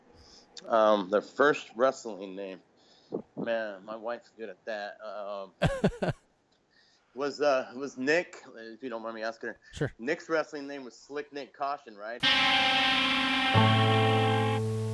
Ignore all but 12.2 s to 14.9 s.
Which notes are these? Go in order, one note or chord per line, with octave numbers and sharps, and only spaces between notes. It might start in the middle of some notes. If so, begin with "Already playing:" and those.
C4 C#4
A2 A3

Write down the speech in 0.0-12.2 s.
Um, their first wrestling name, man, my wife's good at that. Um, was uh was Nick? If you don't mind me asking Sure. Nick's wrestling name was Slick Nick Caution, right?